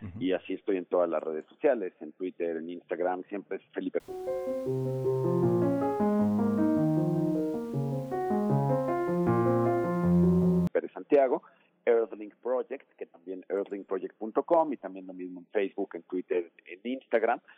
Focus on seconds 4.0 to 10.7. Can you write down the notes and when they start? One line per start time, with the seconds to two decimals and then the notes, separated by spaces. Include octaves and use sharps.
4.08 F#4
4.27 C5
4.46 C4
4.66 C3
4.85 C4
5.04 C3
5.24 F3
5.42 A#2
5.62 C#4
5.81 G#4
6.00 G#3
6.19 G#2
6.38 A#3
6.58 D#4
6.76 D#3
6.97 F3
7.16 D#4
7.35 A#4
7.54 A#3
7.73 C#3
7.92 C4
8.11 F#4
8.30 G#3
8.49 C#3
8.69 C4
8.88 F4
9.08 F3
9.27 A#2
9.46 C4
9.65 F4
9.84 F3
10.03 F2
10.23 F#3
10.41 F2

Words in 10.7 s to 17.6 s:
Pérez Santiago, Earthlink Project, que también earthlinkproject.com, y también lo mismo en Facebook, en Twitter, en Instagram,